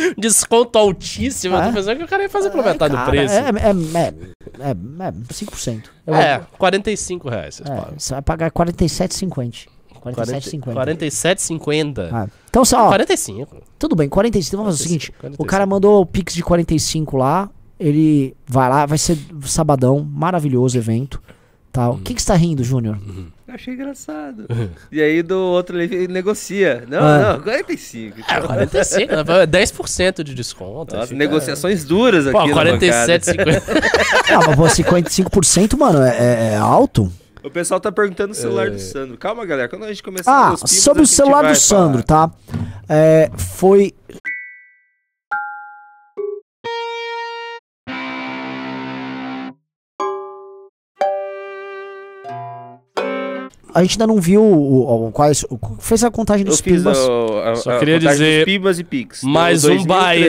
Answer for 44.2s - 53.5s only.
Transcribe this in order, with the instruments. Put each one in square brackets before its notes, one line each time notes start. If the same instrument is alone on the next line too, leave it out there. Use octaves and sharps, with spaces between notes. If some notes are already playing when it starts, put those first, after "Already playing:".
[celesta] G6 B6 C#7
G#5 F6 G6
G4 G#4
[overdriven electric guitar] A#4
[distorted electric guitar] C3 E4
[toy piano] G4 D5 G#5 C6 D6
[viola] G4 [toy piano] D5 [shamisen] G5
[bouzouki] B2 F5
[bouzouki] E3 C#5 A5 [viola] G3 C4 [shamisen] A4 B4